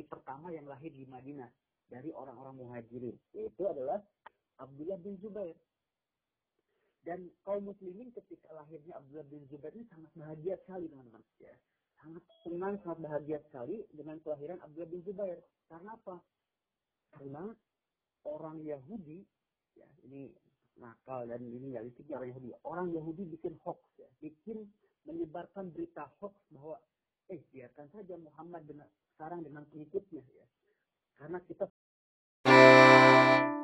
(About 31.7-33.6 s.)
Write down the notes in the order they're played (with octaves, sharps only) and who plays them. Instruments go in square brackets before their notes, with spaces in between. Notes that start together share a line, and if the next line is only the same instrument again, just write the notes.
[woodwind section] C3 [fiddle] D4 E4